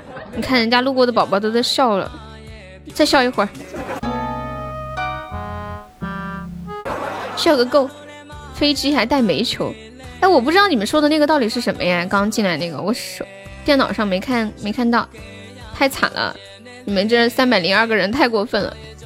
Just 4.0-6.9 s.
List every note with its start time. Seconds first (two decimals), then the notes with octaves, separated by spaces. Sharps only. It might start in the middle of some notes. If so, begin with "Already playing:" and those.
4.03 C2 A#3 B3 C#4 A4 D#5
4.97 D#4 F#5 D6
5.31 E1 F2 G#3
6.02 D2 F3 G3 G#3
6.68 G#4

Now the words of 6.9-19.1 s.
笑个够。飞机还带煤球，哎，我不知道你们说的那个到底是什么呀？刚进来那个，我手电脑上没看没看到，太惨了。你们这三百零二个人太过分了，